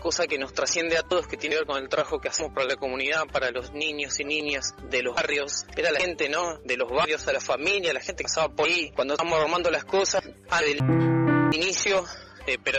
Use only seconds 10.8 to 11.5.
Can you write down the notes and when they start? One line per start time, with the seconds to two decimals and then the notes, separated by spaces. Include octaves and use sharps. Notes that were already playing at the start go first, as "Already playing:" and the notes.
Already playing: C3
10.89 E3
11.27 D4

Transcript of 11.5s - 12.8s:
inicio eh, pero